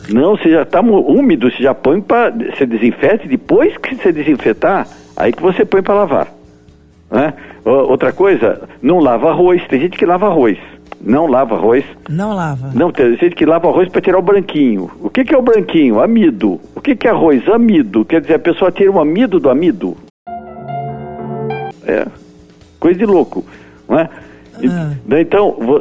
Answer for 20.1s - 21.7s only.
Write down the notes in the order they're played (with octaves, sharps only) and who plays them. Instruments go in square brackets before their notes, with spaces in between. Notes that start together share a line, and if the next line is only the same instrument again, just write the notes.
[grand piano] D2 F5
E5
C#3 F#3 A3
F5
D2
C#3 F#3 A3
G5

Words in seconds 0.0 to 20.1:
Não, você já está úmido, você já põe para. Você desinfete, depois que você desinfetar, aí que você põe para lavar. Né? Outra coisa, não lava arroz. Tem gente que lava arroz. Não lava arroz. Não lava. Não, tem gente que lava arroz para tirar o branquinho. O que, que é o branquinho? Amido. O que, que é arroz? Amido. Quer dizer, a pessoa tira o amido do amido.